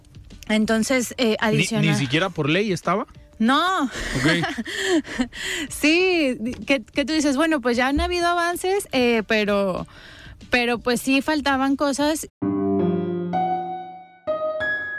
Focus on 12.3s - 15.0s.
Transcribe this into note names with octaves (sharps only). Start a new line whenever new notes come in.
G2
F3
F#5
D#5
G#6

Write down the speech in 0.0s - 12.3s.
Entonces, eh, adicional. ¿Ni, ¿Ni siquiera por ley estaba? No. Okay. sí, que, que, tú dices, bueno, pues ya han habido avances, eh, pero, pero pues sí faltaban cosas